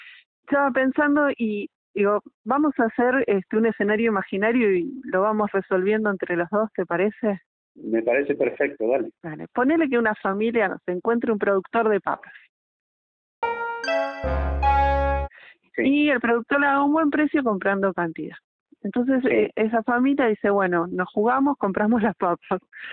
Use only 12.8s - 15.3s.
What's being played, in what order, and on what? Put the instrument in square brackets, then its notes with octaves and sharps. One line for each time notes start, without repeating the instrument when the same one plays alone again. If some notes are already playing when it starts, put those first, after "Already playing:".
[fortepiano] A#4
[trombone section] C#4 [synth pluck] E5 G6
[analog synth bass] C#2 [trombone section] F#2 F3 [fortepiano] C4
[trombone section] C#4 [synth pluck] G#5